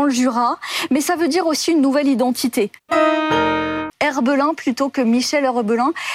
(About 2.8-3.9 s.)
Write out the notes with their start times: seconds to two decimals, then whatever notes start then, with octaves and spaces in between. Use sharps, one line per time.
2.91 D#4 E4 D#5 E5
3.30 F1 A#4 G7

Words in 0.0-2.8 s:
le Jura, mais ça veut dire aussi une nouvelle identité.